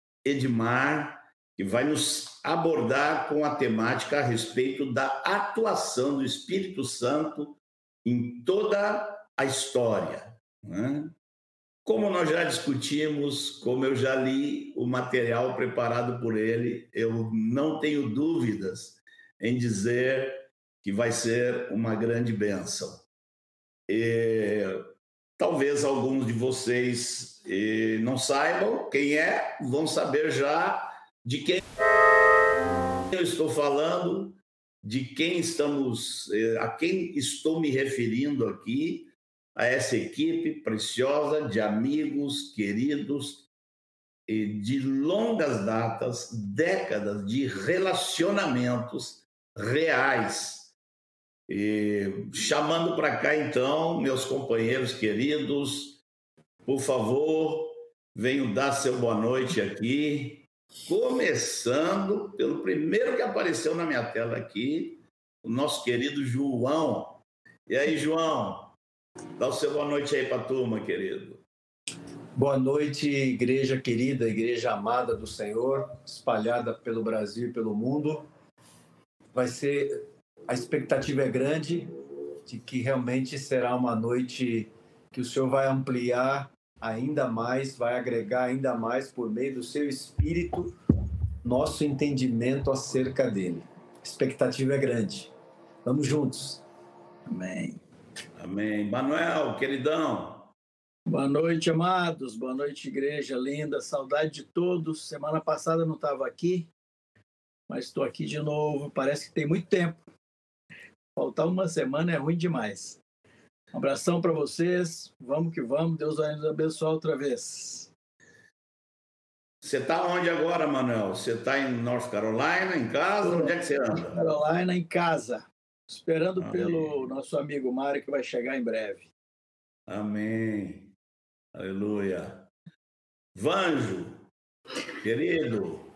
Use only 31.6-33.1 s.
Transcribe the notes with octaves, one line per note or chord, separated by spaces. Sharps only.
G#4 A4 C5 D#5 E5
F#2 C4